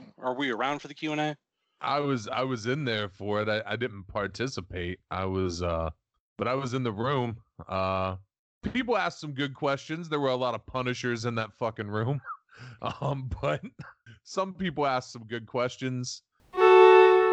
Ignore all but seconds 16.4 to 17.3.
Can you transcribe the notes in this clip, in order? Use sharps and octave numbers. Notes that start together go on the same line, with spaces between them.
F#4 A4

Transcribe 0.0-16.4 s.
Are we around for the Q and A? I was I was in there for it. I, I didn't participate. I was uh but I was in the room. Uh people asked some good questions. There were a lot of punishers in that fucking room. um but some people asked some good questions.